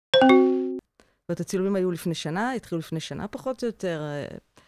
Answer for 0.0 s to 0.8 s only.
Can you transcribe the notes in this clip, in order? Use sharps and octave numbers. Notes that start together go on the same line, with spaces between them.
C5
C4
F#4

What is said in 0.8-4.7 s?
זאת אומרת, הצילומים היו לפני שנה, התחילו לפני שנה פחות או יותר, אה,